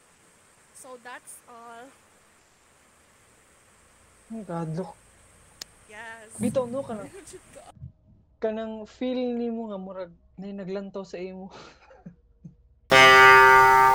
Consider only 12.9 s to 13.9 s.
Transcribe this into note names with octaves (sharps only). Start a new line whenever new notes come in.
C3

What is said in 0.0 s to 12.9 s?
So that's all. Oh God, look. Yes. Bitaw no ka na. Ka. Kanang feel nimo nga murag na naglantaw sa imo.